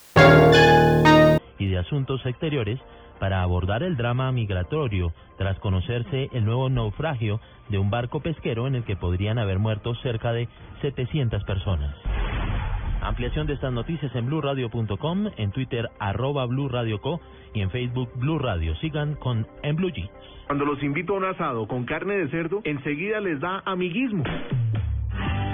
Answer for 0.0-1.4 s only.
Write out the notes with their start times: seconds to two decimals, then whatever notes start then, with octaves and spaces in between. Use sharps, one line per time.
0.16 D#1 G2 C#5 F5
0.52 G#5 F#6 A6
1.05 D#4 A#5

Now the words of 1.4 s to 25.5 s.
y de Asuntos Exteriores para abordar el drama migratorio tras conocerse el nuevo naufragio de un barco pesquero en el que podrían haber muerto cerca de 700 personas. Ampliación de estas noticias en blurradio.com, en Twitter arroba blurradioco y en Facebook Blue Radio. Sigan con En Blue Jeans. Cuando los invito a un asado con carne de cerdo, enseguida les da amiguismo.